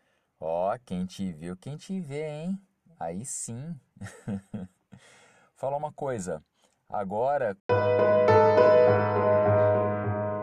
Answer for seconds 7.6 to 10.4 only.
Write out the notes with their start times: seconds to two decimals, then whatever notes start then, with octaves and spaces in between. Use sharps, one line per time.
7.69 G#2 B4
7.99 G#3 B4
8.28 G#2 A4
8.57 G#3 B4
8.87 G#2
9.16 G#3
9.45 G#2
9.75 G#3
10.04 G#2